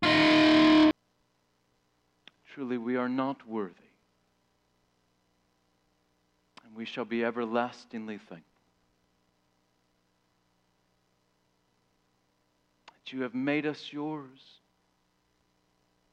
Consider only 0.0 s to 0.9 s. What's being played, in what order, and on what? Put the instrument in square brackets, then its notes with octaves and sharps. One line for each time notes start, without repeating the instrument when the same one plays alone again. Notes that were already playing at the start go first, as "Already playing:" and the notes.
[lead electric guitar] D#4 F4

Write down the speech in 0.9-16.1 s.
Truly, we are not worthy, and we shall be everlastingly thankful that you have made us yours,